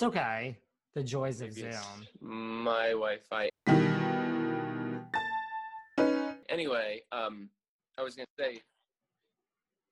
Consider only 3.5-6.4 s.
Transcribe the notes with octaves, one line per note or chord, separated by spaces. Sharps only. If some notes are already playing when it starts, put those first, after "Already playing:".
B2 D#3 E3 G3 B6
A5 A6
C#4 D#4 B4